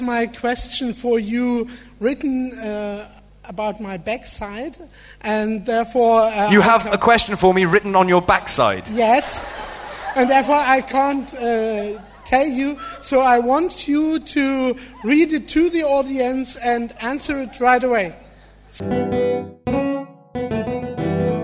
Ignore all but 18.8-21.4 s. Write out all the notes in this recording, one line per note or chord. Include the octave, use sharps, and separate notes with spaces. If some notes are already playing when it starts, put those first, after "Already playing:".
Already playing: G2 E3 G3
B3
B3
B3
C#4
B3
A3
B3
B3
F#2 E3 G3 B3
B3
A3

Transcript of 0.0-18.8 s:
my question for you written uh, about my backside, and therefore uh, You have a question for me written on your backside. yes, and therefore I can't uh, tell you. So I want you to read it to the audience and answer it right away. Is